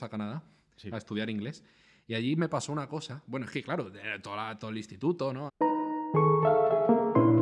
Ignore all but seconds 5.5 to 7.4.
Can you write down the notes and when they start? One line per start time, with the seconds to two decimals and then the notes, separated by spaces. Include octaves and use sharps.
5.61 D#4 B4 A#5
6.14 D#3 G#4 A4 C#6
6.43 A4 E5 F5
6.71 G#4 E5
6.89 A#3
7.15 A#2 C#4 D4 E4 B4 C6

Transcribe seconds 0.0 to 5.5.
a Canadá Sí. a estudiar inglés. Y allí me pasó una cosa. Bueno, es que claro, toda la- todo el instituto, ¿no?